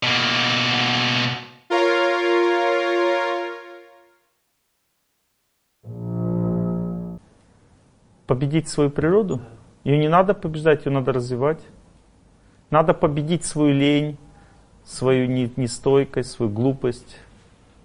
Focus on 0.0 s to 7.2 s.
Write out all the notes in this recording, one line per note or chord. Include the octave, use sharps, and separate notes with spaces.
B2 A#3
F4 A#4 C#5 F5
A#1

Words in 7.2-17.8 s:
Победить свою природу. Ее не надо побеждать, ее надо развивать. Надо победить свою лень, свою не- нестойкость, свою глупость.